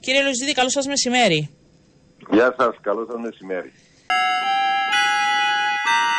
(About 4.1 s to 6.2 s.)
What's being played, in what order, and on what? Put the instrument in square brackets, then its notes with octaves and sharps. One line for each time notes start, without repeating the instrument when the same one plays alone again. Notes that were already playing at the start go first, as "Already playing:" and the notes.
Already playing: [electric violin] F#5 [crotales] E6 G#6 C7 F7
[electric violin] G5
[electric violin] G#5 [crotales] F#6 B6 D#7 F#7
[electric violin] A#5 [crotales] D6 G6 B6 E7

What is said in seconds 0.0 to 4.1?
Κύριε Λοζίδη, καλό σας μεσημέρι. Γεια σας, καλό σας μεσημέρι.